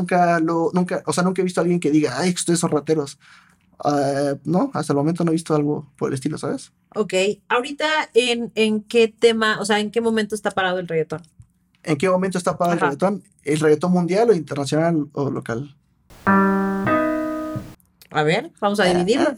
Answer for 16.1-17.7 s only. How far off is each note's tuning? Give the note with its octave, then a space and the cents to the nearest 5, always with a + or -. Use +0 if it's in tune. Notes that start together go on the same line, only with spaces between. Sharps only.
G3 -15 D#4 -35
B3 +10 D#4 +0 E5 +5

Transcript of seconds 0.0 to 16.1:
nunca lo, nunca, o sea, nunca he visto a alguien que diga, ay, ustedes son rateros. Ah, no, hasta el momento no he visto algo por el estilo, ¿sabes? Ok, ahorita en, en qué tema, o sea, en qué momento está parado el reggaetón? ¿En qué momento está para el reggaetón? ¿El reggaetón mundial o internacional o local?